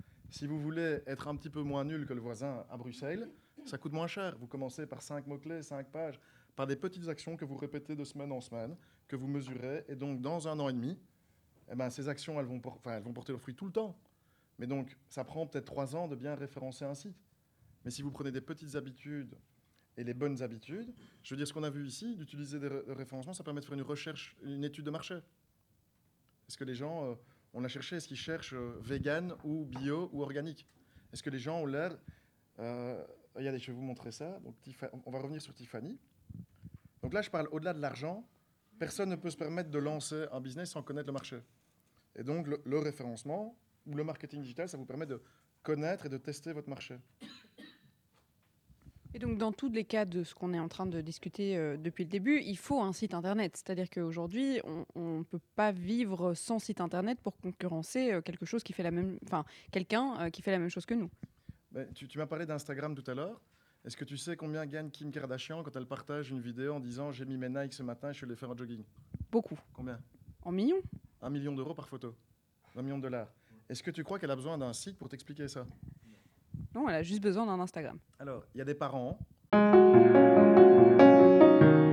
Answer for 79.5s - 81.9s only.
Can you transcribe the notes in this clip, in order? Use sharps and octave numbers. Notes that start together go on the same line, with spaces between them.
G#3
F#4
A#2
C#4
G#3
F#4
A#2
C#4
F#3
D#4
D#3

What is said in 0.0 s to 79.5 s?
Si vous voulez être un petit peu moins nul que le voisin à Bruxelles, ça coûte moins cher. Vous commencez par 5 mots-clés, 5 pages, par des petites actions que vous répétez de semaine en semaine, que vous mesurez, et donc dans un an et demi, eh ben, ces actions, elles vont, porter leurs fruits tout le temps. Mais donc, ça prend peut-être trois ans de bien référencer un site. Mais si vous prenez des petites habitudes et les bonnes habitudes, je veux dire, ce qu'on a vu ici, d'utiliser des référencements, ça permet de faire une recherche, une étude de marché. Est-ce que les gens, euh, on a cherché, est-ce qu'ils cherchent euh, vegan ou bio ou organique? Est-ce que les gens ont l'air... Euh, regardez, je vais vous montrer ça. Donc, on va revenir sur Tiffany. Donc là, je parle au-delà de l'argent. Personne ne peut se permettre de lancer un business sans connaître le marché. Et donc, le, référencement ou le marketing digital, ça vous permet de connaître et de tester votre marché. Et donc, dans tous les cas de ce qu'on est en train de discuter euh, depuis le début, il faut un site internet. C'est-à-dire qu'aujourd'hui, on ne peut pas vivre sans site internet pour concurrencer euh, quelque chose qui fait la même, enfin, quelqu'un euh, qui fait la même chose que nous. Ben, tu m'as parlé d'Instagram tout à l'heure. Est-ce que tu sais combien gagne Kim Kardashian quand elle partage une vidéo en disant j'ai mis mes Nike ce matin et je suis allé faire un jogging? Beaucoup. Combien? En millions Un million d'euros par photo. Un million de dollars. Est-ce que tu crois qu'elle a besoin d'un site pour t'expliquer ça? Non, elle a juste besoin d'un Instagram. Alors, il y a des parents